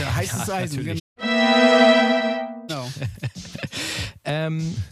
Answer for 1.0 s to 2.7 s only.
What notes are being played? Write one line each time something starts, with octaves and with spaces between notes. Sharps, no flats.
A#3 B3 E5 G5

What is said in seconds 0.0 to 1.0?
Ja, heißes Ja, Eisen, natürlich.